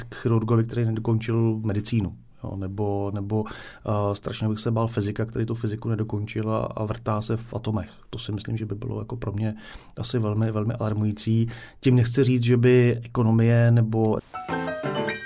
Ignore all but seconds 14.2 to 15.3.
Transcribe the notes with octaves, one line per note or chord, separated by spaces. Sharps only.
F#5 E6
E2 C4 A4 G6
D#5
D3 G3
D2 A2 G#3 A4 D5 F#7
G6 A#6 D7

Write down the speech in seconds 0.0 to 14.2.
k chirurgovi, který nedokončil medicínu. Jo, nebo nebo uh, strašně bych se bál fyzika, který tu fyziku nedokončil a, a vrtá se v atomech. To si myslím, že by bylo jako pro mě asi velmi, velmi alarmující. Tím nechci říct, že by ekonomie nebo,